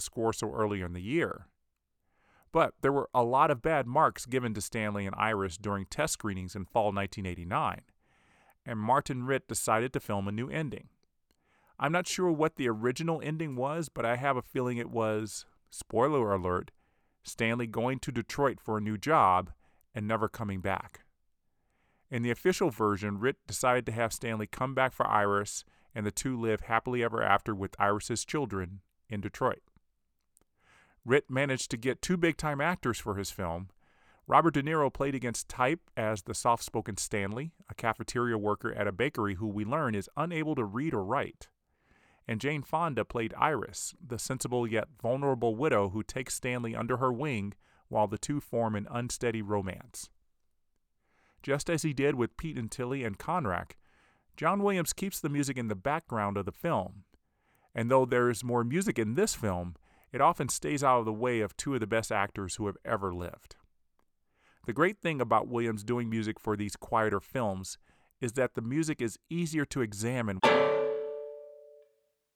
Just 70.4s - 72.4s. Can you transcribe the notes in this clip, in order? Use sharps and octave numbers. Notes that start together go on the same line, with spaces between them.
A4 A#4 C#5 D5 A5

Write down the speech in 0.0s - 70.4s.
the score so early in the year. But there were a lot of bad marks given to Stanley and Iris during test screenings in fall 1989, and Martin Ritt decided to film a new ending. I'm not sure what the original ending was, but I have a feeling it was, spoiler alert, Stanley going to Detroit for a new job and never coming back. In the official version, Ritt decided to have Stanley come back for Iris, and the two live happily ever after with Iris's children in Detroit. Ritt managed to get two big time actors for his film. Robert De Niro played against type as the soft spoken Stanley, a cafeteria worker at a bakery who we learn is unable to read or write. And Jane Fonda played Iris, the sensible yet vulnerable widow who takes Stanley under her wing while the two form an unsteady romance. Just as he did with Pete and Tilly and Conrack, John Williams keeps the music in the background of the film. And though there is more music in this film, it often stays out of the way of two of the best actors who have ever lived. The great thing about Williams doing music for these quieter films is that the music is easier to examine